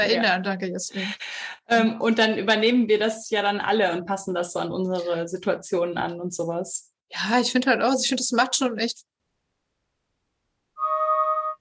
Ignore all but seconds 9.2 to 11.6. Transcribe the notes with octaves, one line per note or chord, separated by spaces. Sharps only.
D#5 C#6 D#6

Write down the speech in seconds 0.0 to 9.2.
erinnern. Danke, Jasmin. Ähm, und dann übernehmen wir das ja dann alle und passen das so an unsere Situationen an und sowas. Ja, ich finde halt auch, ich finde, das macht schon echt